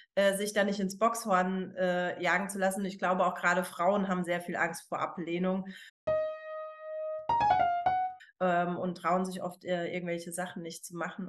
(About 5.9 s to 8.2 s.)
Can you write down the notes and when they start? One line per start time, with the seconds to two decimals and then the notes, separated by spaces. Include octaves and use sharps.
6.07 D#5
7.29 A#5
7.41 G#5
7.50 F#5
7.59 F5
7.86 F#5